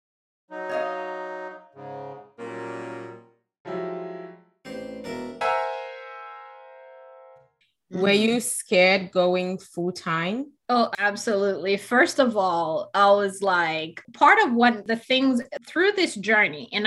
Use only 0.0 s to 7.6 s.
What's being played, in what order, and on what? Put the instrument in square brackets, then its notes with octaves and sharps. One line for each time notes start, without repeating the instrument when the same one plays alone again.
[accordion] F#3 D#4
[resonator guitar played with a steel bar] C#5 D#5 F5
[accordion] G#2 C#3
[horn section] A#2 F#3 G3 A#3 C#4 D#4
[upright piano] F3 F#3 G#3 E4 G4
[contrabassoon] A1 [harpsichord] C4 G4 C5
[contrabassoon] E1 [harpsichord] D4 A#4 E5
[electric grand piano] A#4 C5 E5 F#5 G#5 A#5